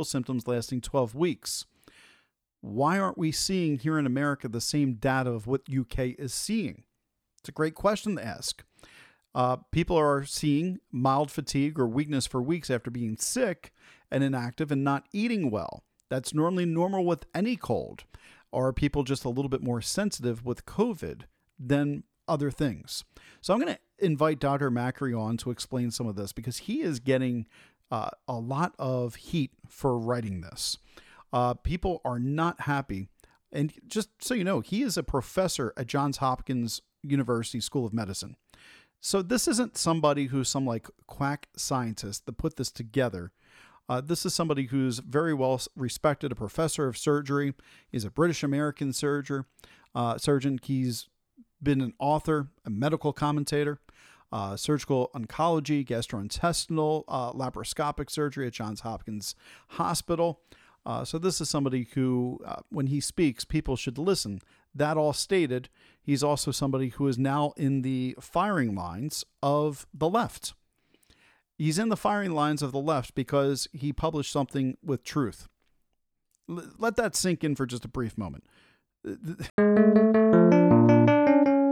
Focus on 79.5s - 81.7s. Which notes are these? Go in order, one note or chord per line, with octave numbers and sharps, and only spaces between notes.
G#3
A3
A3
A3
F3
D4
A#2
D4
D4
C#4
C#4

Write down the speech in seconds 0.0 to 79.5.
symptoms lasting 12 weeks. Why aren't we seeing here in America the same data of what UK is seeing? It's a great question to ask. Uh, people are seeing mild fatigue or weakness for weeks after being sick and inactive and not eating well. That's normally normal with any cold. Or are people just a little bit more sensitive with COVID than other things? So I'm going to invite Dr. Makary on to explain some of this because he is getting uh, a lot of heat for writing this. Uh, people are not happy. And just so you know, he is a professor at Johns Hopkins University School of Medicine. So this isn't somebody who's some like quack scientist that put this together. Uh, this is somebody who's very well respected, a professor of surgery. He's a British American surgeon. Uh, surgeon. He's been an author, a medical commentator, uh, surgical oncology, gastrointestinal, uh, laparoscopic surgery at Johns Hopkins Hospital. Uh, so this is somebody who, uh, when he speaks, people should listen. That all stated, he's also somebody who is now in the firing lines of the left. He's in the firing lines of the left because he published something with truth. L- let that sink in for just a brief moment.